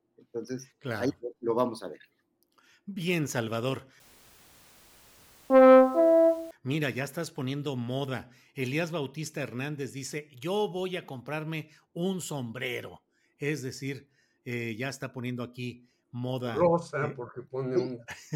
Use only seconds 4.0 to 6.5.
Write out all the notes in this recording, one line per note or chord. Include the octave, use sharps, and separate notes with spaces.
C4
E4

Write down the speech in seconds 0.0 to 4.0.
Entonces, ahí lo vamos a ver. Bien, Salvador.